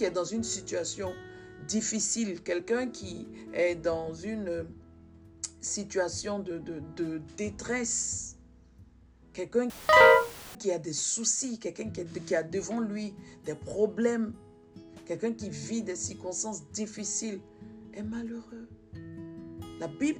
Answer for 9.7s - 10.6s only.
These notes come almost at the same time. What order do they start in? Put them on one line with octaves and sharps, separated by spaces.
D#5 B5 C5 A#4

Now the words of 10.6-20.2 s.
qui a des soucis, quelqu'un qui, qui, a devant lui des problèmes, quelqu'un qui vit des circonstances difficiles, est malheureux. La Bible